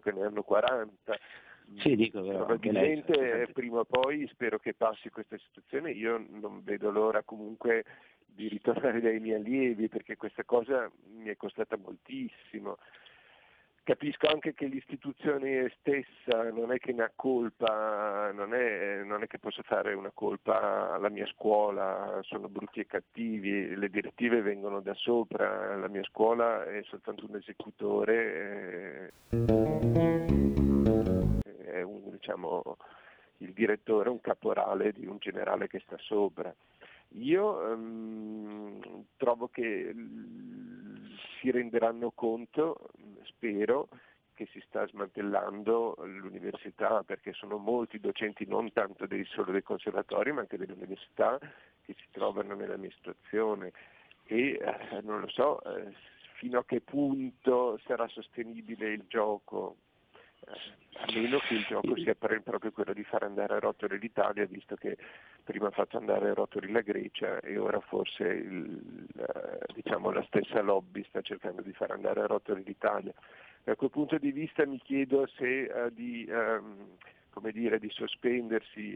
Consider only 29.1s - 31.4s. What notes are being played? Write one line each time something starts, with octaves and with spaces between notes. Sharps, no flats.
A#2
A2
D#3
A#2
E3
C#2
C#2
A2
F#2
G#1